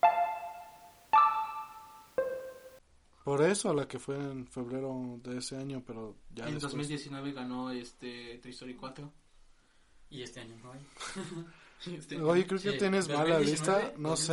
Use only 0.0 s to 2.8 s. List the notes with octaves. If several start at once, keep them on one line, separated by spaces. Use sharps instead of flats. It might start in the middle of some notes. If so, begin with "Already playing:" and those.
F5 A5
A5 D6 E6
C5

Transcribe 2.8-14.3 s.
Por eso, la que fue en febrero de ese año, pero ya en después. 2019 ganó este Toy Story 4. Y este año no hay. Este, Oye, creo que Sí, tienes mala 2019, lista, no sé.